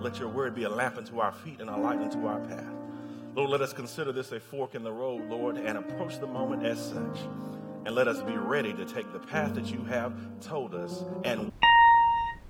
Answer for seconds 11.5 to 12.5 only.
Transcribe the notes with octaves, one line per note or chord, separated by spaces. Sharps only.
A#5